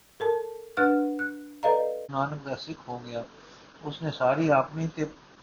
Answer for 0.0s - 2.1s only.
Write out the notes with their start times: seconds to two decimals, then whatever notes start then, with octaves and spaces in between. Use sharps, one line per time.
0.20 A4 A#4 A5
0.77 D4 B4 F#5 F6 F#6
1.19 F#6
1.63 A4 B4 D5 D#5 F5 A#5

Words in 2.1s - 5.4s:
ਨਾਨਕ ਦਾ ਸਿੱਖ ਹੋ ਗਿਆ। ਉਸਨੇ ਸਾਰੀ ਆਪਣੀ ਤੇ